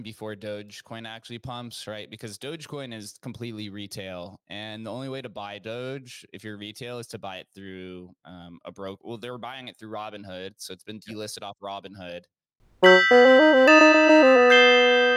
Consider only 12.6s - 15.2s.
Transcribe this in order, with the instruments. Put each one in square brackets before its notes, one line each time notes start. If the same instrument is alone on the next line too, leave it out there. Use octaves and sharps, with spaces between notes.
[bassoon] F#3 [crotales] E6 G6 B6 F#7
[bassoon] B3
C4
D#4
C4
[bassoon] D#4 [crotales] D#6 A6 E7
[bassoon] D#4
D#4
D#4
C4
B3
[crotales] G6 C7 E7 G7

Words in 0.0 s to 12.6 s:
before Dogecoin actually pumps, right? Because Dogecoin is completely retail, and the only way to buy Doge if you're retail is to buy it through um, a broker. Well, they're buying it through Robinhood, so it's been delisted off Robinhood